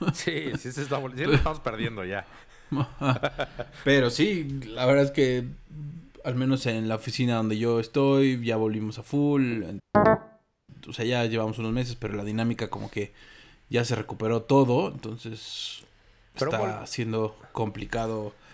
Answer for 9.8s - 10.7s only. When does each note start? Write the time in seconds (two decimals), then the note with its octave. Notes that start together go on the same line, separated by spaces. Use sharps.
9.95 A1 G#3
10.05 A3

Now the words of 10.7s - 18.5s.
O sea, ya llevamos unos meses, pero la dinámica como que ya se recuperó todo. Entonces está siendo complicado